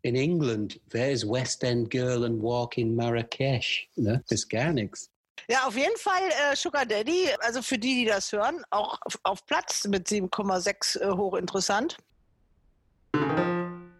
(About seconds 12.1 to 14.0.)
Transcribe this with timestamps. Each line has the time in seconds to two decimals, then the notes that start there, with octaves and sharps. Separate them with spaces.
13.14 D3
13.22 C#3
13.29 D#3
13.37 F3